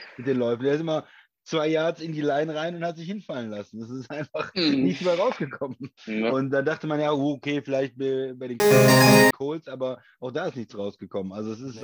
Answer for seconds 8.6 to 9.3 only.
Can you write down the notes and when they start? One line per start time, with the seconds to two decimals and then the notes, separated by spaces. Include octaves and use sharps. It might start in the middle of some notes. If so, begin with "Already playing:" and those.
Already playing: G#3
8.71 C3
8.88 C4 A#5
9.01 G#5
9.06 G#3
9.12 A#5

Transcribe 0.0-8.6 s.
mit den Läufen. Er ist immer zwei Yards in die Line rein und hat sich hinfallen lassen. Das ist einfach Mhm. nicht mehr rausgekommen. Ja. Und da dachte man ja, oh, okay, vielleicht bei, bei den